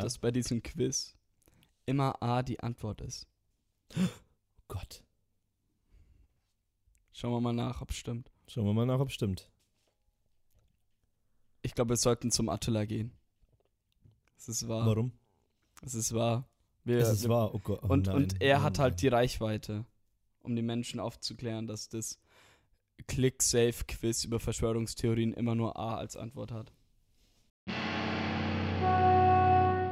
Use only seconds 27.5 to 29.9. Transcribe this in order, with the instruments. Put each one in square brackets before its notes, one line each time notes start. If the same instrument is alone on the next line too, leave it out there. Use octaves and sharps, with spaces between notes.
[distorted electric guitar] F#2 A3
[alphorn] F#4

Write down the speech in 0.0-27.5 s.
dass bei diesem Quiz immer A die Antwort ist. Gott. Schauen wir mal nach, ob es stimmt. Schauen wir mal nach, ob es stimmt. Ich glaube, wir sollten zum Attila gehen. Es ist wahr. Warum? Es ist wahr. Wir, es ist wir, wahr. Oh Gott. Oh und, nein. und er Oh hat halt die Reichweite, um die Menschen aufzuklären, dass das Click-Safe-Quiz über Verschwörungstheorien immer nur A als Antwort hat.